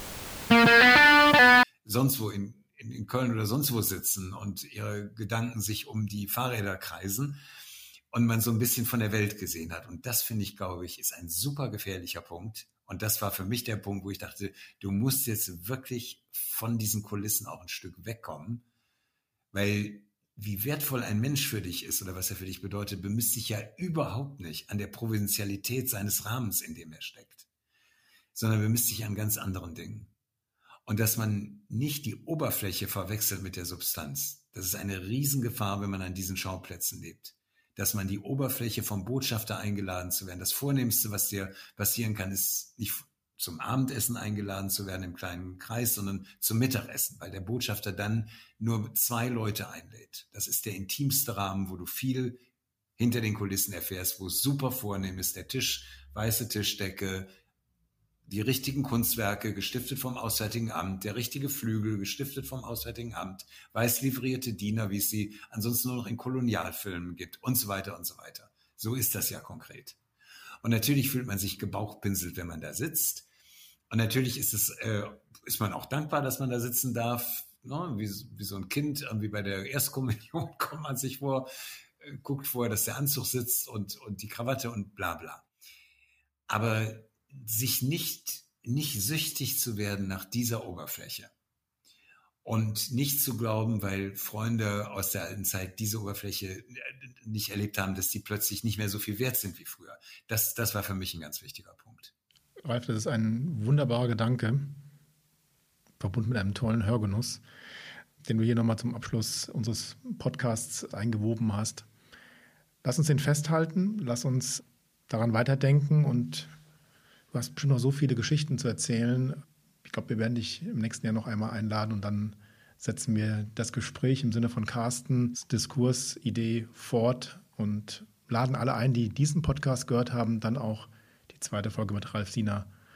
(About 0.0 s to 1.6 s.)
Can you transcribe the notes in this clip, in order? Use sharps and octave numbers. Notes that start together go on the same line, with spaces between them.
A#3
A#3
B3
D4
D4
B3